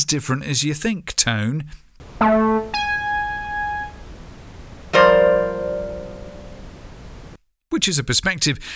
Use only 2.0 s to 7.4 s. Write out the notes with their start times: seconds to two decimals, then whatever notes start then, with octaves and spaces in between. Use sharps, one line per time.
2.21 A3
2.74 G#5
4.93 F3 G3 A#4 C5 D5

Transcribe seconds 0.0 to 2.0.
different as you think, Tone,